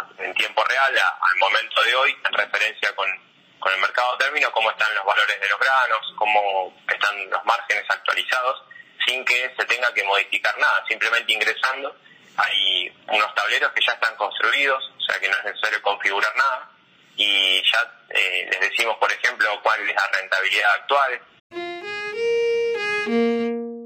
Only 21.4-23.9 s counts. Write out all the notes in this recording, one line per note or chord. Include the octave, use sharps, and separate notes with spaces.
F4
G#4
A#4
G#4
A#3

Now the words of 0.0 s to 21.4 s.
en tiempo real, al momento de hoy, en referencia con, con el mercado término, cómo están los valores de los granos, cómo están los márgenes actualizados, sin que se tenga que modificar nada, simplemente ingresando hay unos tableros que ya están construidos, o sea que no es necesario configurar nada, y ya eh, les decimos, por ejemplo, cuál es la rentabilidad actual,